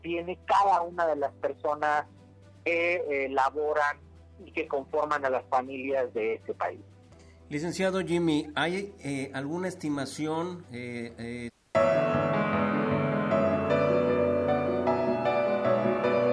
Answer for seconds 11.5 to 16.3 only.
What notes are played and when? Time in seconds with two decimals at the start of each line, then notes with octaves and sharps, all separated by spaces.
11.75 E2 C#5 E5
11.95 D3
12.14 E2
12.33 G#3
12.53 E2
12.73 D3
12.91 E2
13.12 G#3
13.30 F#2 C#5 E5
13.51 D3
13.70 B3 B4 D5
13.90 F#3
14.09 F#2 B4 D5
14.29 D3
14.48 B3 D5 F#5
14.68 F#3
14.86 B1 E5 G#5
15.07 B2
15.25 B3 D5 F#5
15.45 G#3
15.64 B1 C#5 E5
15.84 B2
16.03 B3 B4 D5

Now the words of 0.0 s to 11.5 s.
tiene cada una de las personas que eh, laboran y que conforman a las familias de este país. Licenciado Jimmy, ¿hay eh, alguna estimación? Eh,